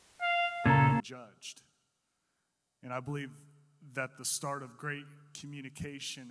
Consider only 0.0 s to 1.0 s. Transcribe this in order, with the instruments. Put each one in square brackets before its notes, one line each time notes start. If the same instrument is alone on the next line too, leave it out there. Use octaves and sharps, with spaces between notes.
[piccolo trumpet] F5
[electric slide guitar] A#2 C#3 A#3 [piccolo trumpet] A4 [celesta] A#5 G#6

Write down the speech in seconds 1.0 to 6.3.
judged. And I believe that the start of great communication